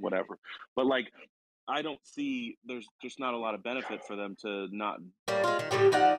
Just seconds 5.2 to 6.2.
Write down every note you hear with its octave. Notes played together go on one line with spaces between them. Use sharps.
A2 G3 A#3
G#3 F4
D#3
A2 D3 G3 G4
F3 D#4 D5 F#5